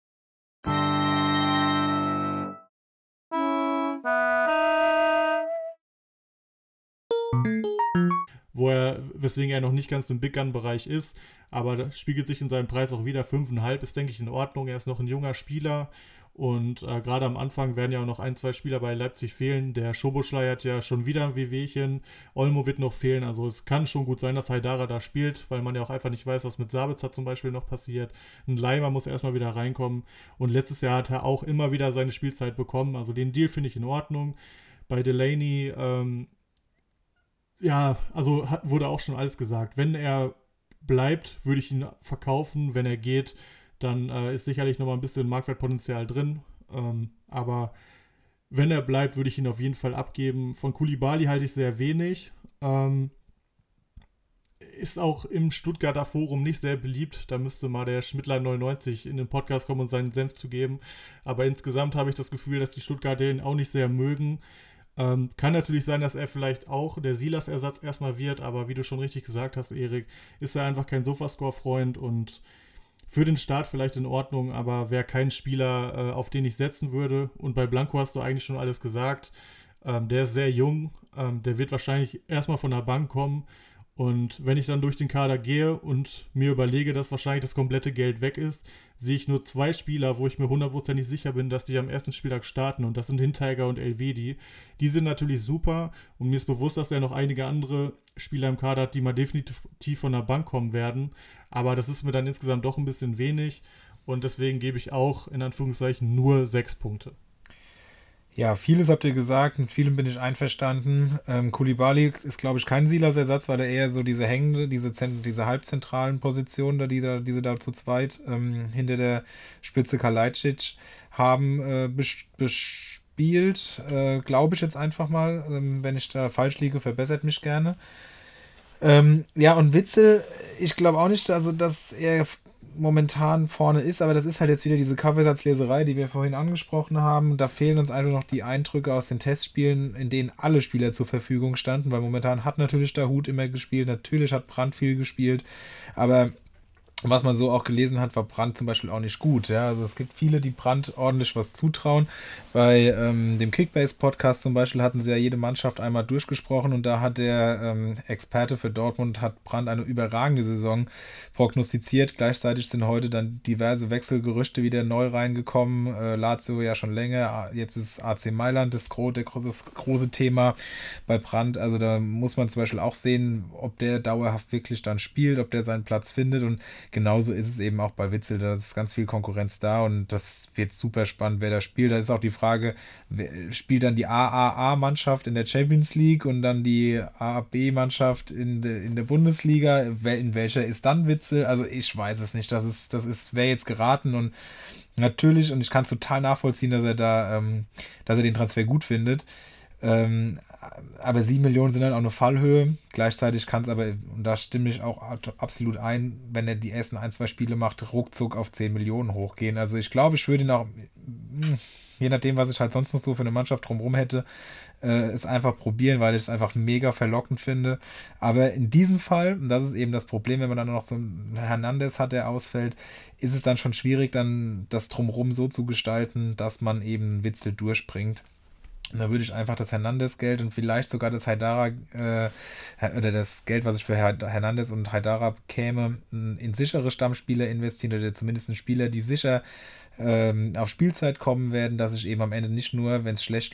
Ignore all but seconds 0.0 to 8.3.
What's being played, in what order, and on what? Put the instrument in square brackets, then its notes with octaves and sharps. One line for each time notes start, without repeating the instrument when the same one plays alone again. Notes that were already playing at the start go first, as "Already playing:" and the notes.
[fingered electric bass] G2 D3 [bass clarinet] D4 [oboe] E5 [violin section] G5 C6 A#6
[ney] C#4 [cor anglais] E4
[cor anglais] B3 [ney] E5
[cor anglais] D#4
[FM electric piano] A#4
B2
A3
G#4
A#5
F3
C#6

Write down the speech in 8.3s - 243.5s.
wo er, weswegen er noch nicht ganz im Big Gun-Bereich ist. Aber das spiegelt sich in seinem Preis auch wieder. 5,5 ist, denke ich, in Ordnung. Er ist noch ein junger Spieler und äh, gerade am Anfang werden ja auch noch ein, zwei Spieler bei Leipzig fehlen. Der Schoboschlei hat ja schon wieder ein Wehwehchen. Olmo wird noch fehlen. Also es kann schon gut sein, dass Haidara da spielt, weil man ja auch einfach nicht weiß, was mit Sabitzer zum Beispiel noch passiert. Ein Leimer muss erstmal wieder reinkommen. Und letztes Jahr hat er auch immer wieder seine Spielzeit bekommen. Also den Deal finde ich in Ordnung. Bei Delaney, ähm, ja, also hat, wurde auch schon alles gesagt. Wenn er bleibt, würde ich ihn verkaufen. Wenn er geht, dann äh, ist sicherlich noch mal ein bisschen Marktwertpotenzial drin. Ähm, aber wenn er bleibt, würde ich ihn auf jeden Fall abgeben. Von Kulibali halte ich sehr wenig. Ähm, ist auch im Stuttgarter Forum nicht sehr beliebt. Da müsste mal der Schmidtler 99 in den Podcast kommen und seinen Senf zu geben. Aber insgesamt habe ich das Gefühl, dass die Stuttgarter ihn auch nicht sehr mögen. Ähm, kann natürlich sein, dass er vielleicht auch der Silas-Ersatz erstmal wird, aber wie du schon richtig gesagt hast, Erik, ist er einfach kein Sofascore-Freund und für den Start vielleicht in Ordnung, aber wäre kein Spieler, äh, auf den ich setzen würde. Und bei Blanco hast du eigentlich schon alles gesagt. Ähm, der ist sehr jung, ähm, der wird wahrscheinlich erstmal von der Bank kommen und wenn ich dann durch den Kader gehe und mir überlege, dass wahrscheinlich das komplette Geld weg ist, sehe ich nur zwei Spieler, wo ich mir hundertprozentig sicher bin, dass die am ersten Spieltag starten. Und das sind Hinteiger und Elvedi. Die sind natürlich super. Und mir ist bewusst, dass er noch einige andere Spieler im Kader hat, die mal definitiv von der Bank kommen werden. Aber das ist mir dann insgesamt doch ein bisschen wenig. Und deswegen gebe ich auch in Anführungszeichen nur sechs Punkte. Ja, vieles habt ihr gesagt, mit vielem bin ich einverstanden. Ähm, Kulibali ist, glaube ich, kein Silas-Ersatz, weil er eher so diese hängende, diese, diese halbzentralen Positionen, da, die, da, diese da zu zweit ähm, hinter der Spitze Kalajdzic haben äh, bespielt. Äh, glaube ich jetzt einfach mal. Ähm, wenn ich da falsch liege, verbessert mich gerne. Ähm, ja, und Witzel, ich glaube auch nicht, also dass er momentan vorne ist, aber das ist halt jetzt wieder diese Kaffeesatzleserei, die wir vorhin angesprochen haben. Da fehlen uns einfach noch die Eindrücke aus den Testspielen, in denen alle Spieler zur Verfügung standen, weil momentan hat natürlich der Hut immer gespielt, natürlich hat Brand viel gespielt, aber was man so auch gelesen hat, war Brandt zum Beispiel auch nicht gut. Ja? Also es gibt viele, die Brandt ordentlich was zutrauen. Bei ähm, dem Kickbase-Podcast zum Beispiel hatten sie ja jede Mannschaft einmal durchgesprochen und da hat der ähm, Experte für Dortmund hat Brandt eine überragende Saison prognostiziert. Gleichzeitig sind heute dann diverse Wechselgerüchte wieder neu reingekommen. Äh, Lazio ja schon länger, jetzt ist AC Mailand das, gro der große, das große Thema bei Brandt. Also da muss man zum Beispiel auch sehen, ob der dauerhaft wirklich dann spielt, ob der seinen Platz findet und genauso ist es eben auch bei Witzel, da ist ganz viel Konkurrenz da und das wird super spannend, wer da spielt. Da ist auch die Frage, spielt dann die AAA-Mannschaft in der Champions League und dann die AAB-Mannschaft in, de, in der Bundesliga? In welcher ist dann Witzel? Also ich weiß es nicht. Das ist, das ist, wäre jetzt geraten und natürlich, und ich kann es total nachvollziehen, dass er da, ähm, dass er den Transfer gut findet. Ähm, aber 7 Millionen sind dann auch eine Fallhöhe. Gleichzeitig kann es aber, und da stimme ich auch absolut ein, wenn er die ersten ein, zwei Spiele macht, ruckzuck auf 10 Millionen hochgehen. Also ich glaube, ich würde ihn auch, hm, je nachdem, was ich halt sonst noch so für eine Mannschaft drumherum hätte, äh, es einfach probieren, weil ich es einfach mega verlockend finde. Aber in diesem Fall, und das ist eben das Problem, wenn man dann noch so einen Hernandez hat, der ausfällt, ist es dann schon schwierig, dann das drumherum so zu gestalten, dass man eben Witzel durchbringt. Da würde ich einfach das Hernandez-Geld und vielleicht sogar das Haidara äh, oder das Geld, was ich für Hernandez und Haidara käme, in sichere Stammspieler investieren oder zumindest in Spieler, die sicher ähm, auf Spielzeit kommen werden, dass ich eben am Ende nicht nur, wenn es schlecht